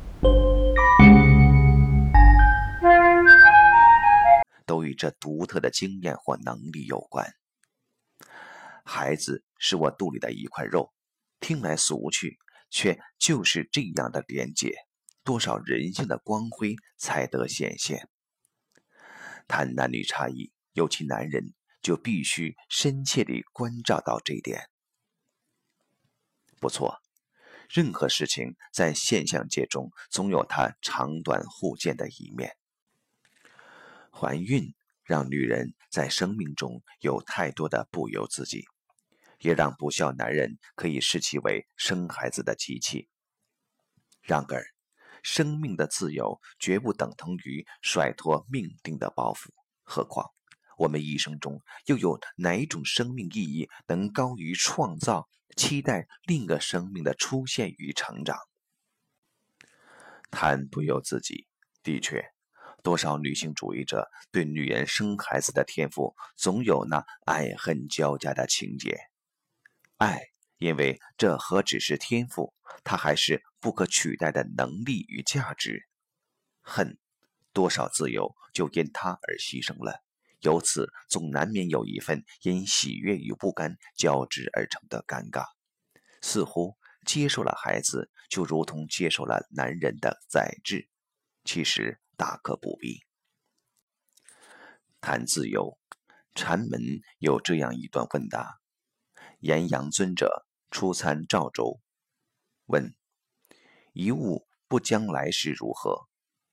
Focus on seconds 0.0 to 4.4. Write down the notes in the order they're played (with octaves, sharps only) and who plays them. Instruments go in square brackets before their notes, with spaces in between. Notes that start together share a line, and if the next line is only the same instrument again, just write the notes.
[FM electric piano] G1 C5
B5 D6 A#6
C2 C#3 G#3 F#5 C#7
G1 G#5 A#6
G6
[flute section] F4
G6
G#5
A#5
G#5
F5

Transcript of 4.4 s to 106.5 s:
都与这独特的经验或能力有关。孩子是我肚里的一块肉，听来俗气，却就是这样的连结。多少人性的光辉才得显现？谈男女差异，尤其男人，就必须深切地关照到这点。不错，任何事情在现象界中总有它长短互见的一面。怀孕让女人在生命中有太多的不由自己，也让不孝男人可以视其为生孩子的机器。然而，生命的自由绝不等同于甩脱命定的包袱，何况。我们一生中又有哪种生命意义能高于创造、期待另一个生命的出现与成长？谈不由自己，的确，多少女性主义者对女人生孩子的天赋总有那爱恨交加的情节。爱，因为这何止是天赋，它还是不可取代的能力与价值。恨，多少自由就因它而牺牲了。由此，总难免有一份因喜悦与不甘交织而成的尴尬，似乎接受了孩子，就如同接受了男人的宰制，其实大可不必。谈自由，禅门有这样一段问答：岩阳尊者初参赵州，问：一物不将来时如何？